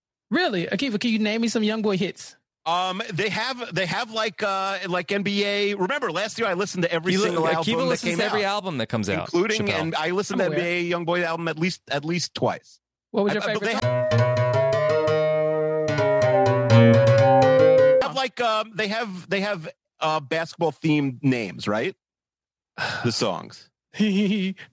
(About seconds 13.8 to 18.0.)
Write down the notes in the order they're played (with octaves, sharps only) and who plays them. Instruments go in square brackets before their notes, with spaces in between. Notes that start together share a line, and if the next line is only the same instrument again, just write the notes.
[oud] B2 [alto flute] D#5
[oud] A#2
[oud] B2 [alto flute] D#5
[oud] B2
[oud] C#3 [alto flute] E5
[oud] D3
[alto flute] D#5
[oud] D#3
[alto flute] D#5
[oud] D#3
D3
[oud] C#3 [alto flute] D#5
[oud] C3
[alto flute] D5
[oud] B2
[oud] A#2 [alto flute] C#5
[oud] B2
B2
C3
[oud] D3 [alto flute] C5
[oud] D#3
D3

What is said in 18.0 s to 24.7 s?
have like um they have they have uh basketball themed names, right? The songs, no,